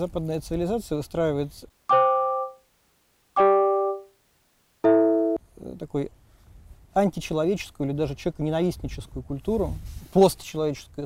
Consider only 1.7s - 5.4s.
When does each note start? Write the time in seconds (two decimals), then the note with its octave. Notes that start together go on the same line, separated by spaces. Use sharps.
1.89 C5 G5 D6
3.36 G4 D5 G5 D6
4.84 E4 A4 E5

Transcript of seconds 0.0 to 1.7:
западная цивилизация выстраивает